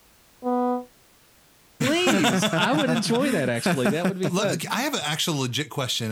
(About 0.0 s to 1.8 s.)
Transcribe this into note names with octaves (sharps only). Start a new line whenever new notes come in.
B3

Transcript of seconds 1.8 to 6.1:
Please, I would enjoy that. Actually, that would be fun. I have an actual legit question.